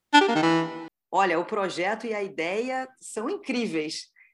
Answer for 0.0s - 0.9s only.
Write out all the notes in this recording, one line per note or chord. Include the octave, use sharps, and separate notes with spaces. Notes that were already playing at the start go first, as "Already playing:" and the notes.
D4
G4
A#3
D#3
E3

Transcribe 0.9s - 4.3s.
olha, o projeto e a ideia são incríveis.